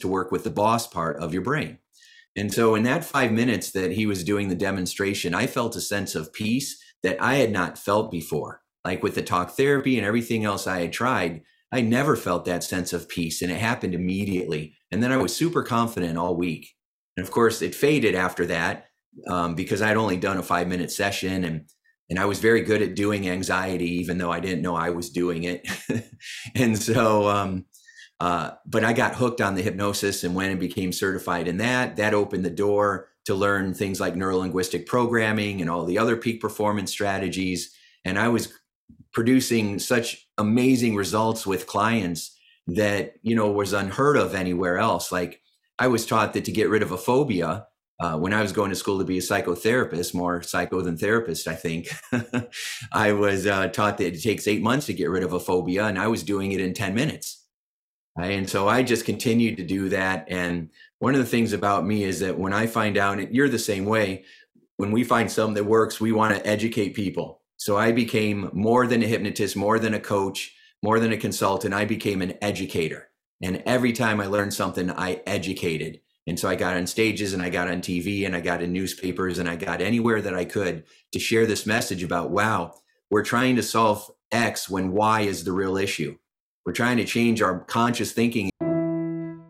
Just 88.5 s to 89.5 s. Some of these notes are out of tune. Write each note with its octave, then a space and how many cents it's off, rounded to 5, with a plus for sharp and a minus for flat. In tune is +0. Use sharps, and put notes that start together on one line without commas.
E3 +0 E4 +0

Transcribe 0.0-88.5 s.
to work with the boss part of your brain. And so in that five minutes that he was doing the demonstration, I felt a sense of peace that I had not felt before. Like with the talk therapy and everything else I had tried, I never felt that sense of peace and it happened immediately. And then I was super confident all week. And of course, it faded after that um, because I'd only done a five minute session and and I was very good at doing anxiety, even though I didn't know I was doing it. and so, um, uh, but I got hooked on the hypnosis and went and became certified in that. That opened the door to learn things like neurolinguistic programming and all the other peak performance strategies. And I was producing such amazing results with clients that, you know, was unheard of anywhere else. Like I was taught that to get rid of a phobia, uh, when I was going to school to be a psychotherapist, more psycho than therapist, I think, I was uh, taught that it takes eight months to get rid of a phobia, and I was doing it in 10 minutes. And so I just continued to do that. And one of the things about me is that when I find out, and you're the same way, when we find something that works, we want to educate people. So I became more than a hypnotist, more than a coach, more than a consultant. I became an educator. And every time I learned something, I educated. And so I got on stages and I got on TV and I got in newspapers and I got anywhere that I could to share this message about, wow, we're trying to solve X when Y is the real issue. We're trying to change our conscious thinking